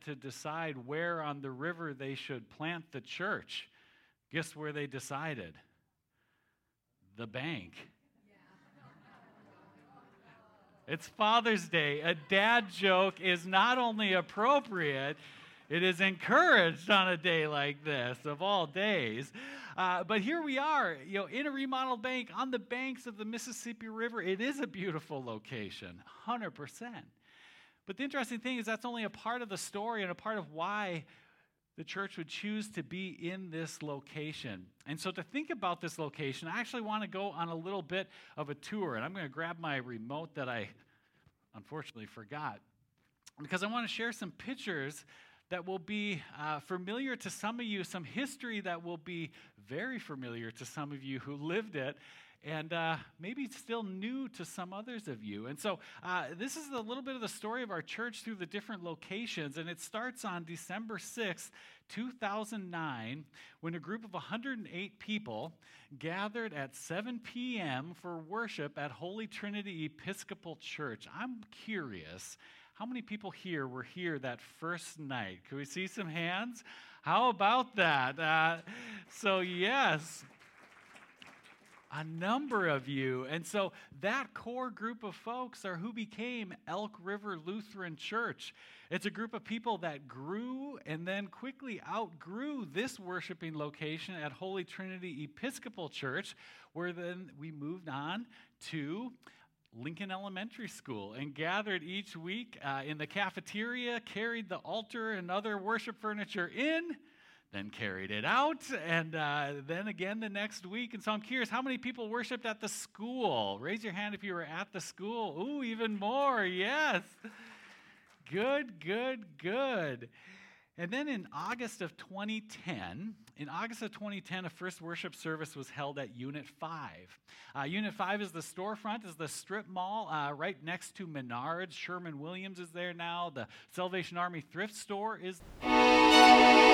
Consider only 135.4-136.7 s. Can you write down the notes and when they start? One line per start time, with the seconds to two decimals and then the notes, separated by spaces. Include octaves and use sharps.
135.65 B3 D#4 F#4 A4
136.10 F#5